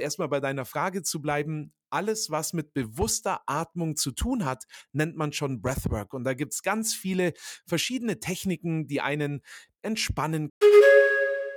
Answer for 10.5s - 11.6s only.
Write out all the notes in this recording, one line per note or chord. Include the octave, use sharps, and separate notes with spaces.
G#4
G#4
C#5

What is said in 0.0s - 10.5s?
erstmal bei deiner Frage zu bleiben, alles, was mit bewusster Atmung zu tun hat, nennt man schon Breathwork. Und da gibt's ganz viele verschiedene Techniken, die einen entspannen